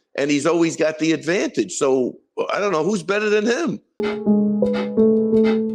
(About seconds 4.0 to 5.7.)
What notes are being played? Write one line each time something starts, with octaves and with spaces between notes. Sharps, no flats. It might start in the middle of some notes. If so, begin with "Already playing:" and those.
Already playing: A3 G#4
G#3
B4
A3
A3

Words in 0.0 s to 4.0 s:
and he's always got the advantage. So I don't know who's better than him.